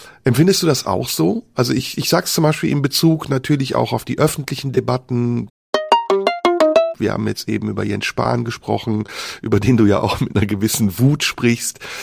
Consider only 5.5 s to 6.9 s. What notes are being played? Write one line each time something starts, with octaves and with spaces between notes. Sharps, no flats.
D#5
A#5
G3
F5
F4
D#4
E5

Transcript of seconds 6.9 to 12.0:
Wir haben jetzt eben über Jens Spahn gesprochen, über den du ja auch mit einer gewissen Wut sprichst,